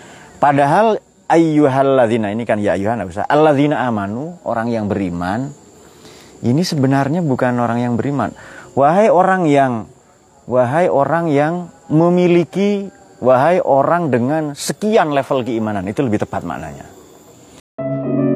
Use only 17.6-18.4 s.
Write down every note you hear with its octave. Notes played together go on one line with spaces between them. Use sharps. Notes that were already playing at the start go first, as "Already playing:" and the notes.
C#2 E5
C#3 F#3 A#3 D4 D#5
D5